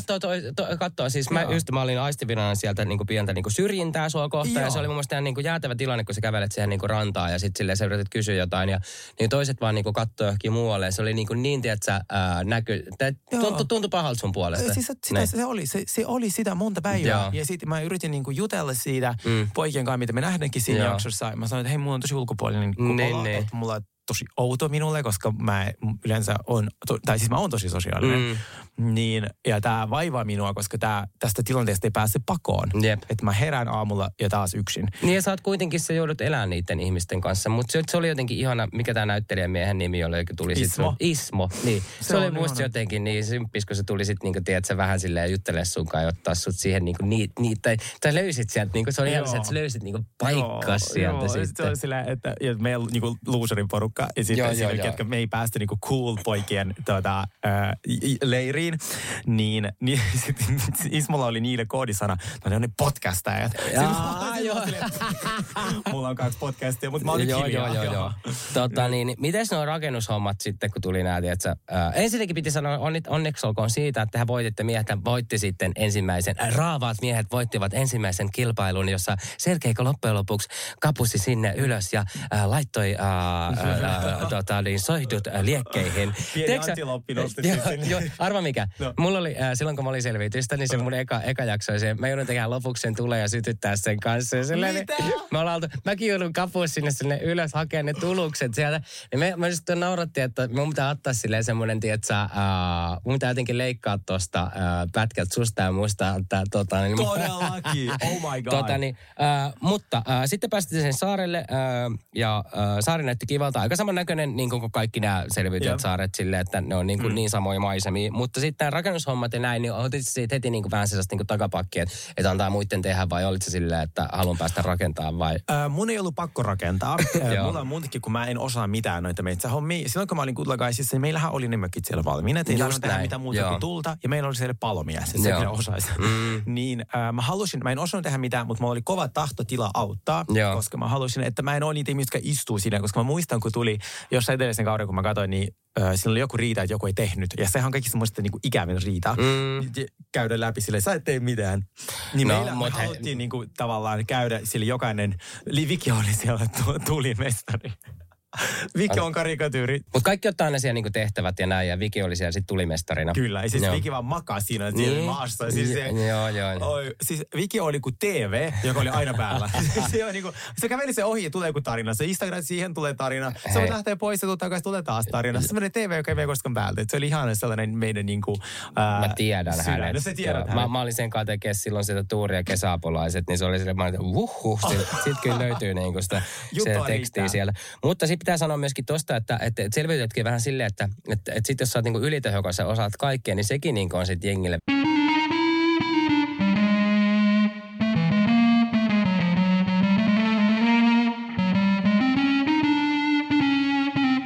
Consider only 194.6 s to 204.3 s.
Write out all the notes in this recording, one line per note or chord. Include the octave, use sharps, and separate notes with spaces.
C#4
D#4
D4
D#4
E4
E4
D#4
D4
G3
G#3
A3
E3
G#3
A#3
A3
G#3
F#3
F3
F#3
F#3
G3
A3
G#3
A3
G#3
A3
A#3
F#3
G3
G#3
C4
C#4
D#4
D4
D4
C#4
C#4
C4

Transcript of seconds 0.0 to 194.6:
katsoo, toi, toi, katsoo. Siis mä, Joo. just mä olin aistivirana sieltä niin kuin pientä niin kuin syrjintää sua kohtaan. Ja se oli mun mielestä ihan niin kuin jäätävä tilanne, kun sä kävelet siihen niin kuin rantaan ja sitten silleen sä yrität kysyä jotain. Ja niin toiset vaan niin kuin katsoo johonkin muualle. Ja se oli niin, kuin niin tiedätkö, ää, näky, tuntui, tuntui pahalta sun puolesta. Siis, sitä, Näin. se, oli, se, se oli sitä monta päivää. Joo. Ja sitten mä yritin niinku jutella siitä Mm. poikien kanssa, mitä me nähdäänkin siinä Joo. jaksossa. Mä sanoin, että hei, mulla on tosi ulkopuolinen Niin, niin, niin. että mulla tosi outo minulle, koska mä yleensä on, to, tai siis mä oon tosi sosiaalinen. Mm. Niin, ja tämä vaivaa minua, koska tää, tästä tilanteesta ei pääse pakoon. Että mä herään aamulla ja taas yksin. Niin ja sä oot kuitenkin, sä joudut elämään niiden ihmisten kanssa. Mutta se, se, oli jotenkin ihana, mikä tämä näyttelijämiehen nimi oli, joka tuli sit Ismo. sun- Ismo, niin. Se, Se oli musta ihana. jotenkin niin symppis, kun se tuli sit niinku, tiedät, sä vähän silleen juttele sunkaan ja ottaa sut siihen niinku niin, niin tai, tai löysit sieltä, niinku, se oli ihan se, että sä löysit niinku paikkaa sieltä joo, Se sitten. on sillä, että ja meillä on niinku loserin porukka ja sitten Joo, joo, joo, siinä, joo. ketkä me ei päästy niinku cool poikien tota, ää, i- leiriin, niin, niin sitten Ismolla oli niille koodisana, no ne on ne podcastajat. Olin Jaa, joo. Mulla on kaksi podcastia, mutta mä oon nyt joo, hiljaa. joo, joo, joo. Tota, niin, niin, mites nuo rakennushommat sitten, kun tuli nämä, tiedätkö, ää, ensinnäkin piti sanoa onni, onneksi olkoon siitä, että hän voititte miehet, voitti sitten ensimmäisen, äh, raavaat miehet voittivat ensimmäisen kilpailun, jossa Sergeiko loppujen lopuksi kapusi sinne ylös ja äh, laittoi äh, äh, äh, tota, niin, soihdut äh, liekkeihin. Pieni antiloppi Joo, sinne. joo, arva mikä. No. Mulla oli, äh, silloin kun mä olin selvitystä, niin se mun eka, eka jakso, se, mä joudun tekemään lopuksi sen tulee ja sytyttää sen kanssa. Ja silleen, Mitä? Niin, me ollaan oltu, mäkin joudun kapua sinne, sinne ylös hakemaan ne tulukset sieltä. Niin me, me sitten naurattiin, että mun pitää ottaa silleen semmoinen, tietsä, uh, mun pitää jotenkin leikkaa tosta uh, pätkältä susta ja muista, että tota, niin, Todellakin, oh my god. Tota, niin, äh, mutta äh, sitten päästiin sen saarelle äh, ja äh, saari näytti kivalta. Aika samannäköinen niin kuin kaikki nämä selvityt Jep. saaret silleen, että ne on niin, kuin mm. niin samoja maisemia. Mutta sitten nämä rakennushommat ja näin, niin otit siitä heti niin kuin vähän sellaista niin takapakkia, että, että antaa muiden tehdä vai olit se silleen, että haluan päästä rakentamaan vai? Äh, mun ei ollut pakko rakentaa. Mulla on muutenkin, kun mä en osaa mitään noita metsähommia. Silloin kun mä olin Kutlakaisissa, niin meillähän oli ne mökit siellä valmiina. Ei tarvinnut tehdä mitään muuta joo. kuin tulta. Ja meillä oli siellä palomies, se Joo. kyllä osaisi. Mm. niin äh, mä halusin, mä en osannut tehdä mitään, mutta mulla oli kova tahtotila auttaa. Joo. Koska mä halusin, että mä en ole niitä ihmisiä, jotka istuu siinä. Koska mä muistan, kun tuli jossain edellisen kauden, kun mä katsoin, niin siinä oli joku riita, että joku ei tehnyt. Ja sehän on kaikki semmoista niin ikävin riita. Mm. Käydä läpi sille, sä et tee mitään. Niin No, meillä mut me haluttiin niin kuin, tavallaan käydä, sillä jokainen, li- Viki oli siellä tu- tulimestari. Viki on karikatyyri. Mutta kaikki ottaa aina siellä niin tehtävät ja näin, ja Viki oli siellä sitten tulimestarina. Kyllä, ja siis Joo. Viki vaan makaa siinä siellä Niin. maassa. Siis se, Joo, joo, joo. Oi, siis Viki oli kuin TV, joka oli aina päällä. se, on niinku, se käveli se ohi ja tulee joku tarina. Se Instagram, siihen tulee tarina. Se Hei. voi lähteä pois ja tulee takaisin, tulee taas tarina. Se menee TV, joka ei mene koskaan päältä. Et Se oli ihan sellainen meidän niinku, ää, Mä tiedän sydän. hänet. No se tiedät hänet. mä, mä, olin sen kanssa tekemään silloin sitä tuuria kesäapulaiset, niin se oli sille, mä olin, että vuhhuh, sit, sit kyllä löytyy niinku sitä, sitä tekstiä siellä. Mutta sitten pitää sanoa myöskin tosta, että, että, että selviytytkin vähän silleen, että, että, että sit jos sä oot niinku ylitehokas ja osaat kaikkea, niin sekin niinku on sit jengille